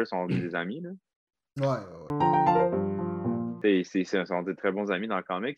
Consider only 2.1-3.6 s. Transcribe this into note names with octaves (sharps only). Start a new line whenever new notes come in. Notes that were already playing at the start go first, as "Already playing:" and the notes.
Already playing: D3
F3 G5 A#5
G5 A#5
F3 F5 A5
A#4
C5
G2
F3
A#2